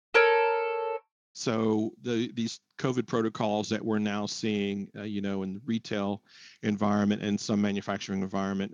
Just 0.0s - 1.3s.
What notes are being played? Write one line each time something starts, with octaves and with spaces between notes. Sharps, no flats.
A4 A#4 C#5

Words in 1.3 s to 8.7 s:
so the these covid protocols that we're now seeing uh, you know in the retail environment and some manufacturing environment